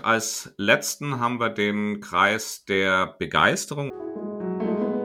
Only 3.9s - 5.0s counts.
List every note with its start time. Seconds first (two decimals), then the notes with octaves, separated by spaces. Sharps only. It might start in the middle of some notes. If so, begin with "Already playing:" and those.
Already playing: F#4 G#4
3.99 E4
4.16 G#3
4.40 F#3
4.60 A3
4.65 G#3
4.81 B3